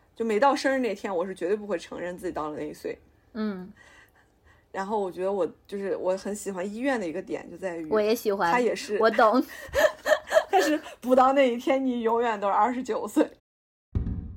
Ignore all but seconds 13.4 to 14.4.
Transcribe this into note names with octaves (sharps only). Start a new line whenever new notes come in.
F#2
F#2